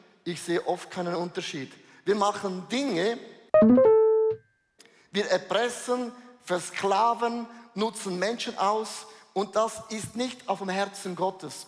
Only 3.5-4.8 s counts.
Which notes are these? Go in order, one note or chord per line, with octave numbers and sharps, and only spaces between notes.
D#5
A3
B3
C5
A4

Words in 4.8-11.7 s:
wir erpressen, versklaven, nutzen Menschen aus und das ist nicht auf dem Herzen Gottes.